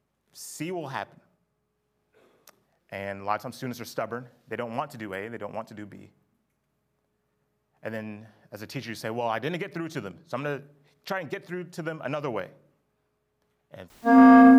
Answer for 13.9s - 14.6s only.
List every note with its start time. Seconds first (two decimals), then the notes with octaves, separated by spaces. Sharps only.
14.05 A#3 C4